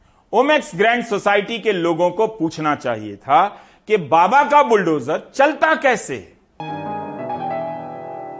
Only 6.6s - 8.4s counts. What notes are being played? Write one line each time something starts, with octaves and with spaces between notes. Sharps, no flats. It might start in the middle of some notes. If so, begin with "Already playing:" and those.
Already playing: D#3 G#5
G2
G#3
G1
B2 E5
G#5
E2
G5
E5